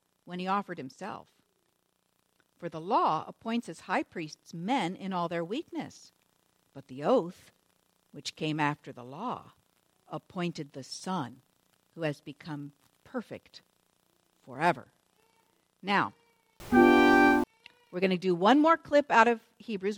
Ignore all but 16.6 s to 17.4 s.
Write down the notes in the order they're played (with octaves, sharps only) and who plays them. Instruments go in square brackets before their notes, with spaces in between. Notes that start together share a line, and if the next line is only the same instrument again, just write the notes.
[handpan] B3 F4 [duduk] D4 [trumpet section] G4 G5